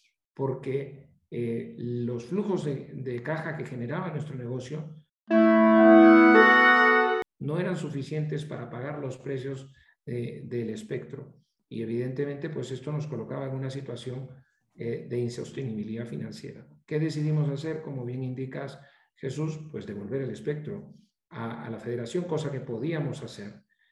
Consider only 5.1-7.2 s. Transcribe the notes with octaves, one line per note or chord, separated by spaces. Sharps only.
A3 E4
B3 F#5
F#4 A4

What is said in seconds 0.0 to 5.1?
porque eh, los flujos de, caja que generaba nuestro negocio